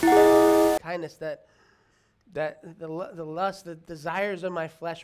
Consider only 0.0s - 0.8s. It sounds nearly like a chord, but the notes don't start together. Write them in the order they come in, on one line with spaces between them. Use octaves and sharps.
E4 F#5 G#4 D#5